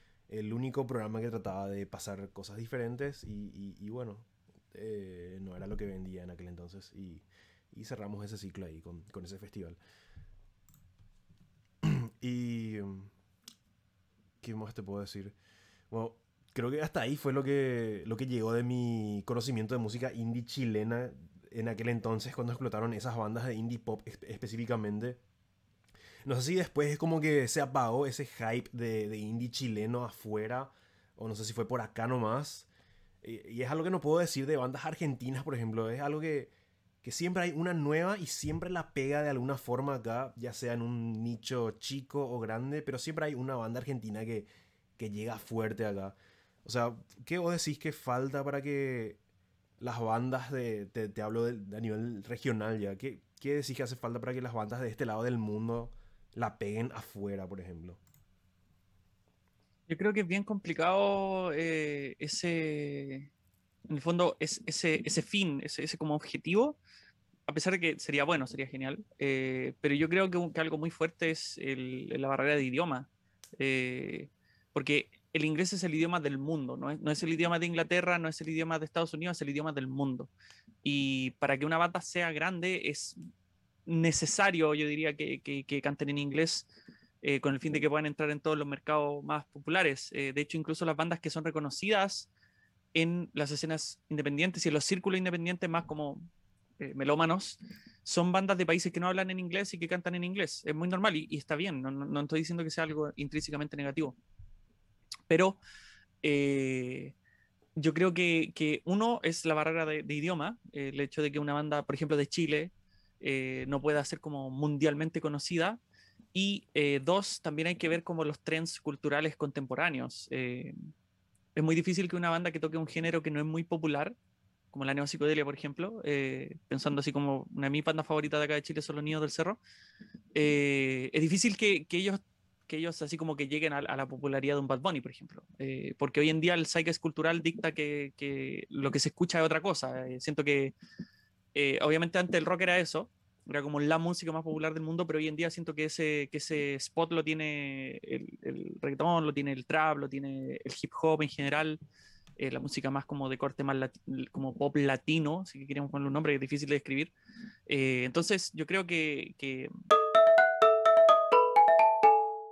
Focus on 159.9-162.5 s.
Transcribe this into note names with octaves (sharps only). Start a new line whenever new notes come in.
A4 D#5 D#6
E5 E6
E5
F#5 F#6
A4 E5 E6
E5 E6
E5
D#5 D#6
A4 B4 B5
G#5
E5
A5
A4 G#5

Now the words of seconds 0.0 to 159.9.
el único programa que trataba de pasar cosas diferentes. Y, bueno, eh, no era lo que vendía en aquel entonces. Y, cerramos ese ciclo ahí con, con ese festival. y ¿Qué más te puedo decir? Bueno, creo que hasta ahí fue lo que, lo que llegó de mi conocimiento de música indie chilena en aquel entonces, cuando explotaron esas bandas de indie pop específicamente. No sé si después es como que se apagó ese hype de, de indie chileno afuera, o no sé si fue por acá nomás. Y, y es algo que no puedo decir de bandas argentinas, por ejemplo. Es algo que, que siempre hay una nueva y siempre la pega de alguna forma acá, ya sea en un nicho chico o grande, pero siempre hay una banda argentina que, que llega fuerte acá. O sea, ¿qué vos decís que falta para que las bandas de, te, hablo de, a nivel regional ya, ¿qué, ¿qué decís que hace falta para que las bandas de este lado del mundo la peguen afuera, por ejemplo? Yo creo que es bien complicado eh, ese, en el fondo, es, ese, fin, ese, como objetivo, a pesar de que sería bueno, sería genial, eh, pero yo creo que, algo muy fuerte es la barrera de idioma, eh, porque el inglés es el idioma del mundo, ¿no es, no es, el idioma de Inglaterra, no es el idioma de Estados Unidos, es el idioma del mundo. Y para que una banda sea grande es necesario, yo diría, que, que, canten en inglés. Eh, con el fin de que puedan entrar en todos los mercados más populares. de hecho, incluso las bandas que son reconocidas en las escenas independientes y en los círculos independientes más como eh, melómanos, son bandas de países que no hablan en inglés y que cantan en inglés. Es muy normal y, está bien, no, no, estoy diciendo que sea algo intrínsecamente negativo. Pero eh, yo creo que, que, uno es la barrera de, idioma, el hecho de que una banda, por ejemplo, de Chile, eh, no pueda ser como mundialmente conocida. Y dos, también hay que ver como los trends culturales contemporáneos es muy difícil que una banda que toque un género que no es muy popular, como la neopsicodelia, por ejemplo, eh, pensando así como una de mis bandas favoritas de acá de Chile son los Niños del Cerro, eh, es difícil que, que, ellos que ellos así como que lleguen a, la popularidad de un Bad Bunny, por ejemplo. Eh, porque hoy en día el psyche cultural dicta que, que, lo que se escucha es otra cosa. siento que, obviamente antes el rock era eso, era como la música más popular del mundo, pero hoy en día siento que ese, que ese spot lo tiene el, el reggaetón, lo tiene el trap, lo tiene el hip hop en general, eh, la música más como de corte más como pop latino, si queremos ponerle un nombre, es difícil de escribir. Eh, entonces yo creo que, que